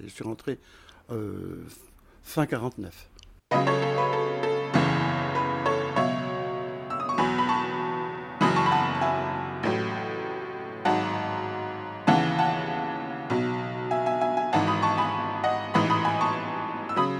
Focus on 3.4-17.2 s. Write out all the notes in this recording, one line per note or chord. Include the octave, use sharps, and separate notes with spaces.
C#2 C#3 F#3 B4 D#5
A4 C#5
A4
B4
A4
A4
F#1 E2 C#3 E3
B4
A4 C#5
C#2 B2 F#3 C#5 E5
E6
D#6
C#6
E2 B2 F#3 G#5 B5
B5
A5 C#6
F#1 F#2 E3 B5 D#6
A5 C#6
B5
F#5 A5
A5
E5 G#5
A1 A2 F#3
G#1 G#2 F#3 F#5 A5
D#2 C#3 E3 F#5 A5
F#5 A5
B1 B2 F#3
E5 G#5
E5 G#5
E5 G#5
E5 G#5
G#1 G#2 E3 F#5 A5
B5 D#6
A5 C#6
G#5 B5
D#5 F#5
A1 G#2 E3 B5 D#6
B5 D#6
G#5 B5
A5 C#6
E6
C#3 F#3 B5 D#6